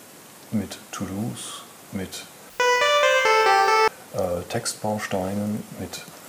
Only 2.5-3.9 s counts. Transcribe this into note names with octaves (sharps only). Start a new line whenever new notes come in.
B4
D5
C5
A4
G4
A4